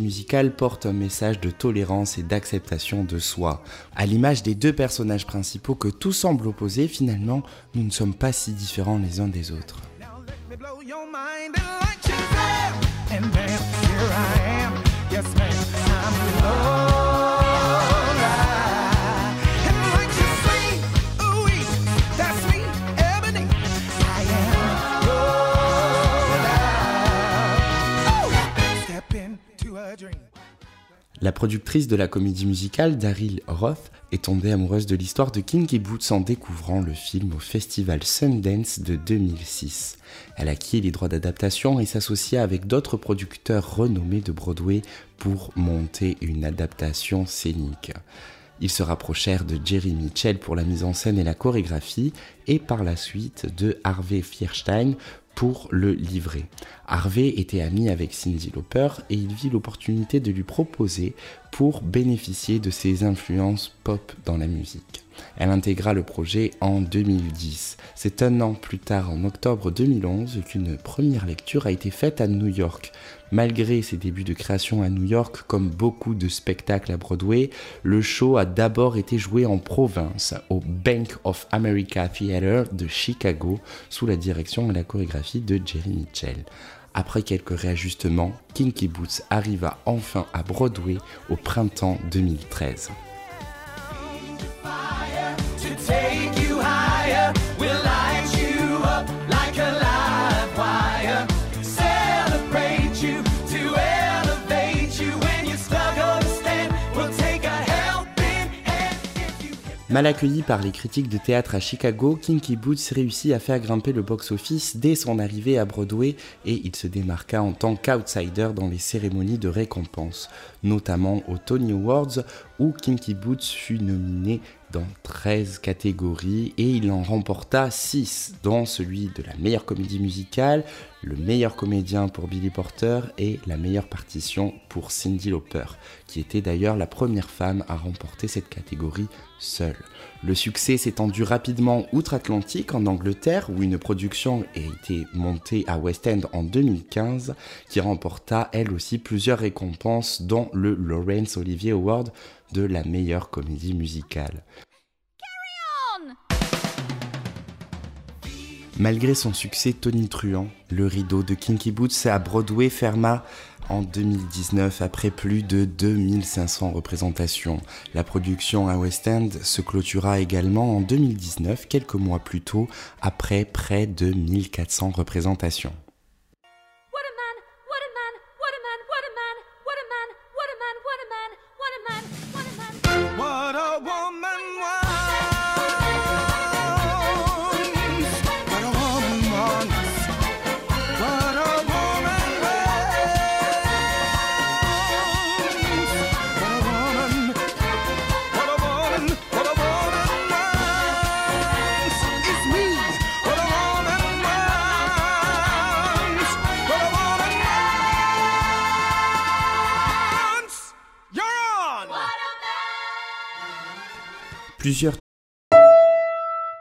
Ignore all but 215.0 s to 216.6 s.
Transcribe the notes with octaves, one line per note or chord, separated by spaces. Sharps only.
E5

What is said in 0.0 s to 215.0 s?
musicale porte un message de tolérance et d'acceptation de soi. À l'image des deux personnages principaux que tout semble opposer, finalement, nous ne sommes pas si différents les uns des autres. La productrice de la comédie musicale, Daryl Roth, est tombée amoureuse de l'histoire de Kinky Boots en découvrant le film au festival Sundance de 2006. Elle acquiert les droits d'adaptation et s'associa avec d'autres producteurs renommés de Broadway pour monter une adaptation scénique. Ils se rapprochèrent de Jerry Mitchell pour la mise en scène et la chorégraphie et par la suite de Harvey Fierstein pour le livrer. Harvey était ami avec Cindy Lauper et il vit l'opportunité de lui proposer pour bénéficier de ses influences pop dans la musique. Elle intégra le projet en 2010. C'est un an plus tard, en octobre 2011, qu'une première lecture a été faite à New York. Malgré ses débuts de création à New York, comme beaucoup de spectacles à Broadway, le show a d'abord été joué en province, au Bank of America Theater de Chicago, sous la direction et la chorégraphie de Jerry Mitchell. Après quelques réajustements, Kinky Boots arriva enfin à Broadway au printemps 2013. Mal accueilli par les critiques de théâtre à Chicago, Kinky Boots réussit à faire grimper le box-office dès son arrivée à Broadway et il se démarqua en tant qu'outsider dans les cérémonies de récompense, notamment aux Tony Awards où Kinky Boots fut nominé dans 13 catégories et il en remporta 6, dont celui de la meilleure comédie musicale, le meilleur comédien pour Billy Porter et la meilleure partition pour Cindy Lauper, qui était d'ailleurs la première femme à remporter cette catégorie seule. Le succès s'étendit rapidement outre-Atlantique en Angleterre où une production a été montée à West End en 2015 qui remporta elle aussi plusieurs récompenses dont le Laurence Olivier Award de la meilleure comédie musicale. Malgré son succès tonitruant, le rideau de Kinky Boots à Broadway ferma en 2019 après plus de 2500 représentations. La production à West End se clôtura également en 2019, quelques mois plus tôt, après près de 1400 représentations. Plusieurs